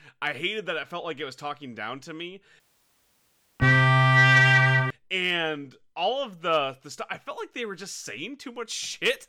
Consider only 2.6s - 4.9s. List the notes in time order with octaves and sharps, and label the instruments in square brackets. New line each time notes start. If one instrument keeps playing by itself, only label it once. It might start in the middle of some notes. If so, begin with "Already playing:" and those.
[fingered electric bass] C3 [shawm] G4